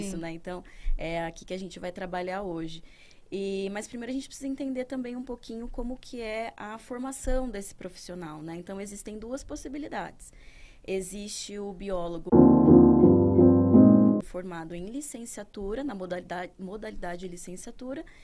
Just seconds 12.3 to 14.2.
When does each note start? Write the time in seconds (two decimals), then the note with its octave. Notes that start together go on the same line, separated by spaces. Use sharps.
12.32 D#2 D3 F3 C4
12.67 D#2 D3 F3 C4
13.03 G2 F3 C4
13.38 G2 F3 C4
13.72 A#2 G#3 C4 D#4